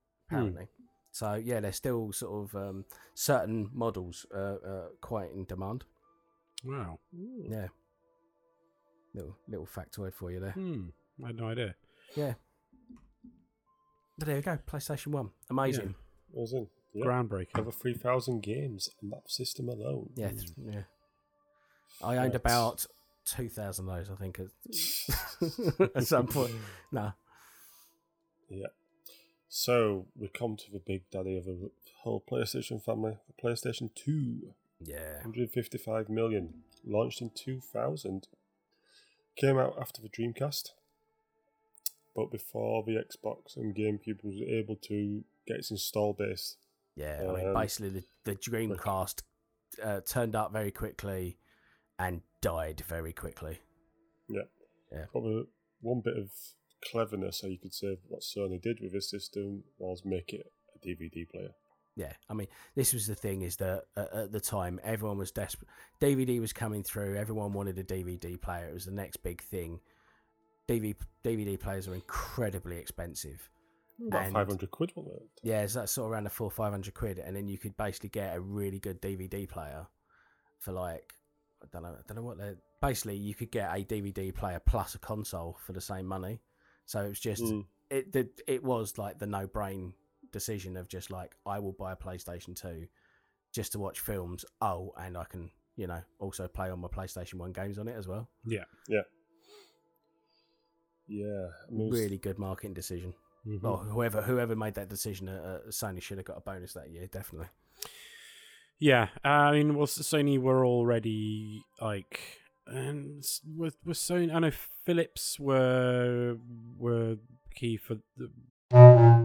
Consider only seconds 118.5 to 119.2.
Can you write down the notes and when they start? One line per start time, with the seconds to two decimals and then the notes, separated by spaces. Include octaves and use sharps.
118.73 B2
118.94 A#2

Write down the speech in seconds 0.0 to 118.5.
Apparently, so yeah, there's still sort of um, certain models uh, uh, quite in demand. Wow. Yeah, little little factoid for you there. Hmm. I had no idea. Yeah. But there you go, PlayStation One, amazing. It was in. Yeah. Groundbreaking. Over 3,000 games on that system alone. Yeah, mm. th- yeah. I owned That's- about two thousand of those, I think, at, at some point. No, Yeah. So we come to the big daddy of the whole PlayStation family, the PlayStation 2. yeah, 155 million. Launched in 2000. Came out after the Dreamcast. But before the Xbox and GameCube was able to get its install base. yeah. I mean, Um, basically, the, the Dreamcast uh, turned up very quickly and died very quickly. Yeah. Yeah. But one bit of cleverness, so you could say, what Sony did with this system was make it a DVD player. Yeah, I mean, this was the thing is that at the time everyone was desperate. DVD was coming through. Everyone wanted a DVD player. It was the next big thing. DVD DVD players are incredibly expensive. About And- 500 quid, wasn't it? Yeah, so that's sort of around the four five hundred quid, and then you could basically get a really good DVD player for like I don't know, I don't know what they're. basically you could get a DVD player plus a console for the same money. So it was just Mm. it the, it was like the no brain decision of just like I will buy a PlayStation Two just to watch films. Oh, and I can you know also play on my PlayStation One games on it as well. Yeah. Yeah. Mean, was- Really good marketing decision. Mhm. Well, whoever whoever made that decision, uh, Sony should have got a bonus that year, definitely. Yeah, I mean, well, Sony were already like, and with with Sony, I know Philips were were key for the